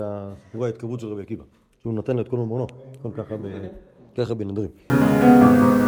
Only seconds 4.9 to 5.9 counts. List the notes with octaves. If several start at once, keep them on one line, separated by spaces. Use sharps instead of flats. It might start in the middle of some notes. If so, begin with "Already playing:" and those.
Already playing: D#2 C#3 G#3 B3
G#3
B3
G#1
G#2